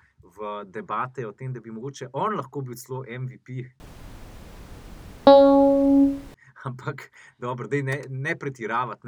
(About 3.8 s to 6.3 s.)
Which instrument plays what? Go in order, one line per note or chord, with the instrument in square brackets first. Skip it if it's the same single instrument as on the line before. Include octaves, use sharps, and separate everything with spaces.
[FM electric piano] C#4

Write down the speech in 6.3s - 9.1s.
Ampak, dobro, ne, ne pretiravati.